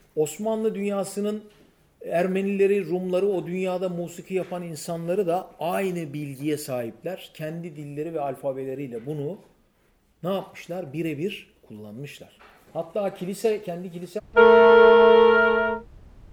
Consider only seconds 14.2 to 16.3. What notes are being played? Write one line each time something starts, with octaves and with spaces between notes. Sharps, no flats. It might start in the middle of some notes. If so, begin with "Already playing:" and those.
A3 A#4